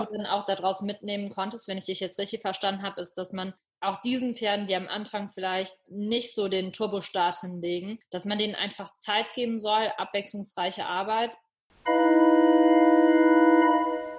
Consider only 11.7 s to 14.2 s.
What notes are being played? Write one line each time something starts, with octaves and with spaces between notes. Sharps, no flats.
D#4 E4 B4 D#5 F5 B5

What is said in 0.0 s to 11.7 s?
du dann auch daraus mitnehmen konntest, wenn ich dich jetzt richtig verstanden habe, ist, dass man auch diesen Pferden, die am Anfang vielleicht nicht so den Turbostart hinlegen, dass man denen einfach Zeit geben soll, abwechslungsreiche Arbeit